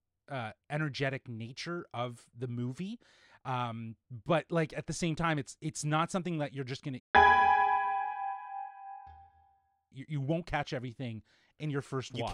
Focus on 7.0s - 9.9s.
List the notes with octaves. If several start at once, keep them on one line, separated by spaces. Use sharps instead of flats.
G5 G#5 B5 G#6